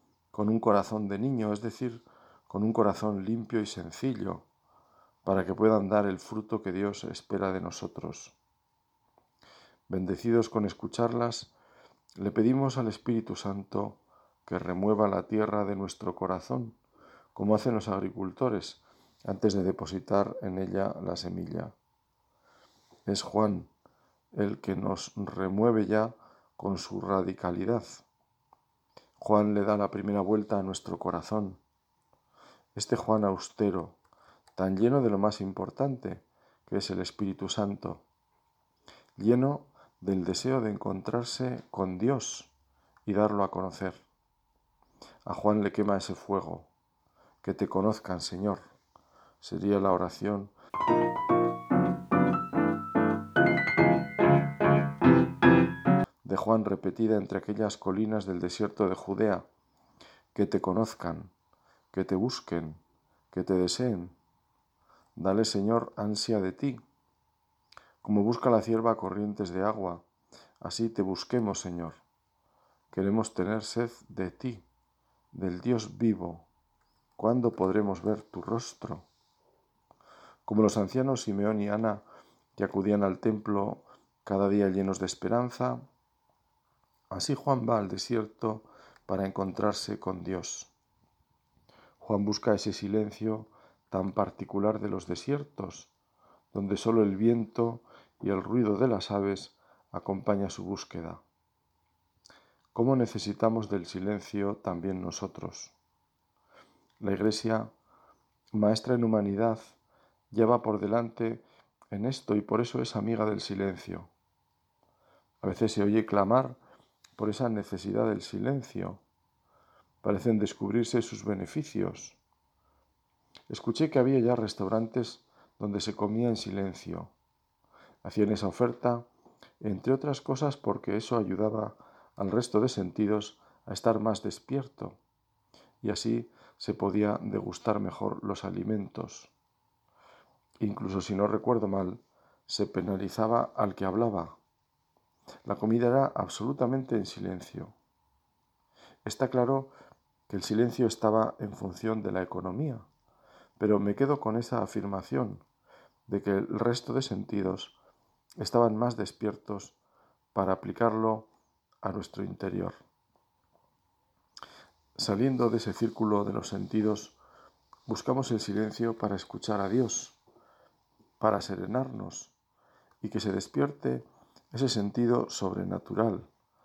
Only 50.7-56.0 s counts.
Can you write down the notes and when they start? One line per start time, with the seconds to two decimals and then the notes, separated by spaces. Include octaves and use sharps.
50.74 C6
50.80 B5
50.88 A#2 F3 A#3 D#4 A#5
51.01 A#5
51.16 B5
51.29 A#2 F3 A#3 D#4 C#6
51.70 F2 C#3 F#3 B3 D4
52.11 F2 C#3 F#3 B3 D4 D6
52.33 E6
52.53 G2 E3 A3 D4
52.95 G2 E3 A3 D4
53.36 E2 C#3 F3 G#3 F#6
53.46 C7
53.57 B6
53.67 C7
53.77 E2 C#3 F3 G#3 C7
54.19 D2 C#3 F3 G#3
54.60 D2 C#3 F3 G#3
55.02 F2 C3 E3
55.43 F2 C3 E3 G#6
55.85 C#3 F#3